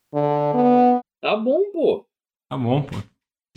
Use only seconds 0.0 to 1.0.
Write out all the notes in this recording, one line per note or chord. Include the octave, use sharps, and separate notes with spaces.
D3
B3